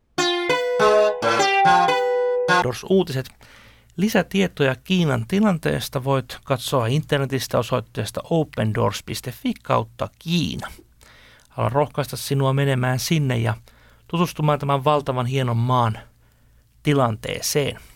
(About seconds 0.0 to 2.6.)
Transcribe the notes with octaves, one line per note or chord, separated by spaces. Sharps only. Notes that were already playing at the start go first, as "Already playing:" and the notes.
F4
B4
G#3
A2
G4
F3
B4
F3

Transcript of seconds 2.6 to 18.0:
Doors-uutiset. Lisätietoja Kiinan tilanteesta voit katsoa internetistä osoitteesta opendoors.fi kautta Kiina. Haluan rohkaista sinua menemään sinne ja tutustumaan tämän valtavan hienon maan tilanteeseen.